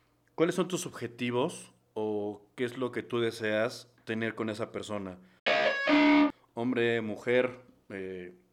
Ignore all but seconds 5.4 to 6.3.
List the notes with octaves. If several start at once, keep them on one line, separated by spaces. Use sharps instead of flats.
C#5 D#5
C#5
D4 D#5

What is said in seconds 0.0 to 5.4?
¿Cuáles son tus objetivos o qué es lo que tú deseas tener con esa persona?